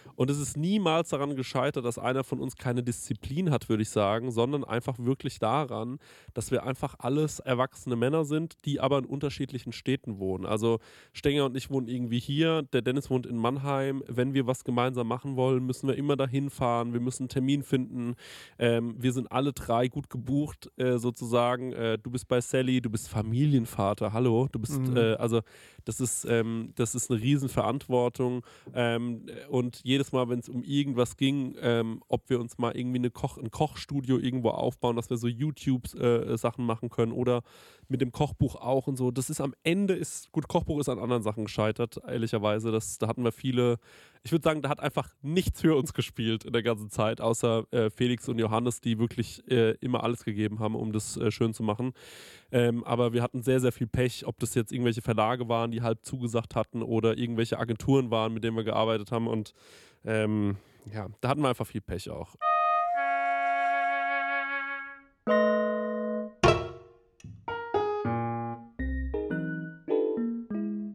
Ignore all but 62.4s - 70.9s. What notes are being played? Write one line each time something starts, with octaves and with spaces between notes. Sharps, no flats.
D#5 F5
C#4
A3 B4 D#5 C6 A#6
F4 F#4 A#4 E5
A#4
G#4
A#2
C2 C4 A#6
D#4 G#4 A#4
E3 F#3 C4 D#4 A#4 F#6
D4 D#4 F4 G4 A4 B4
A#3
G#3 E4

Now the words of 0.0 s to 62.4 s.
Und es ist niemals daran gescheitert, dass einer von uns keine Disziplin hat, würde ich sagen, sondern einfach wirklich daran, dass wir einfach alles erwachsene Männer sind, die aber in unterschiedlichen Städten wohnen. Also Stenger und ich wohnen irgendwie hier, der Dennis wohnt in Mannheim. Wenn wir was gemeinsam machen wollen, müssen wir immer dahin fahren, wir müssen einen Termin finden. Ähm, wir sind alle drei gut gebucht, äh, sozusagen. Äh, du bist bei Sally, du bist Familienvater, hallo. Du bist, Mhm. äh, also das ist, ähm, das ist eine Riesenverantwortung. Ähm, und jedes Mal, wenn es um irgendwas ging, ähm, ob wir uns mal irgendwie eine Koch, ein Kochstudio irgendwo aufbauen, dass wir so YouTube-Sachen machen können oder mit dem Kochbuch auch und so. Das ist am Ende ist, gut, Kochbuch ist an anderen Sachen gescheitert, ehrlicherweise. Das, da hatten wir viele, ich würde sagen, da hat einfach nichts für uns gespielt in der ganzen Zeit, außer äh, Felix und Johannes, die wirklich äh, immer alles gegeben haben, um das äh, schön zu machen. Ähm, aber wir hatten sehr, sehr viel Pech, ob das jetzt irgendwelche Verlage waren, die halb zugesagt hatten oder irgendwelche Agenturen waren, mit denen wir gearbeitet haben. Und ähm, ja, da hatten wir einfach viel Pech auch.